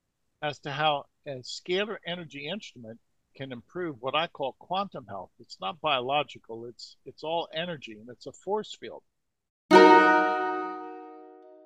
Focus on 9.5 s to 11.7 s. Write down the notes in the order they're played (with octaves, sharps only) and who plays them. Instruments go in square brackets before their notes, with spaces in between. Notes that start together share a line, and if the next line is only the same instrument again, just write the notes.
[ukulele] D#4 F#4 A#4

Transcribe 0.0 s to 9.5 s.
as to how a scalar energy instrument can improve what I call quantum health. It's not biological, it's it's all energy and it's a force field.